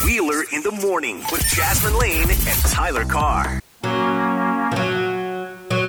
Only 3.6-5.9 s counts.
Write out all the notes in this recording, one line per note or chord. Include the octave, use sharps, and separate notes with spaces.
F#3 A#3 C#4
F3
F#3
F#3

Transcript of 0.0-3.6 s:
Wheeler in the morning with Jasmine Lane and Tyler Carr.